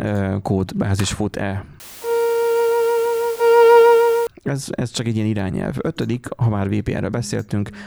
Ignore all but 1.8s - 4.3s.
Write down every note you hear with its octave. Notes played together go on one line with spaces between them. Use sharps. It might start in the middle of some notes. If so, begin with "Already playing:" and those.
A#4
A#4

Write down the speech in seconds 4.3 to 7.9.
Ez, ez csak egy ilyen irányelv. Ötödik, ha már VPN-ről beszéltünk,